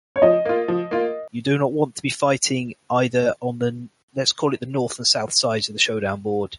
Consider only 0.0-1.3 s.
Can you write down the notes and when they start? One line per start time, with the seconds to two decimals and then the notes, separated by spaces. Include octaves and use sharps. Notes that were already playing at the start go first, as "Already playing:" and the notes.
0.16 C#5
0.22 F3 D#5
0.45 A#3 F4
0.68 F3
0.91 A#3 F4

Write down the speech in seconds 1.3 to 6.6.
You do not want to be fighting either on the let's call it the north and south sides of the showdown board.